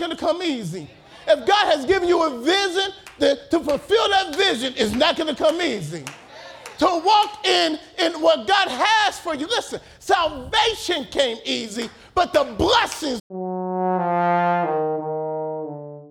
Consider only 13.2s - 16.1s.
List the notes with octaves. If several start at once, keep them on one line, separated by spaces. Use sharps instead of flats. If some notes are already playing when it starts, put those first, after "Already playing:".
F#3
F3
D#3
D#3
D3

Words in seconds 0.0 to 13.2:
going to come easy. If God has given you a vision, to fulfill that vision is not going to come easy. To walk in, in what God has for you. Listen, salvation came easy, but the blessings